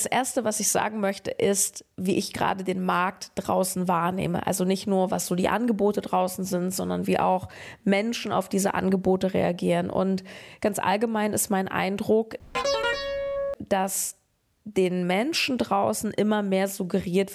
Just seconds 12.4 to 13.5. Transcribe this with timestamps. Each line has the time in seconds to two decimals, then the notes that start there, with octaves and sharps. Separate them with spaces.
12.55 A#3
12.64 C#5
12.74 A4
12.83 A#4
12.93 C#5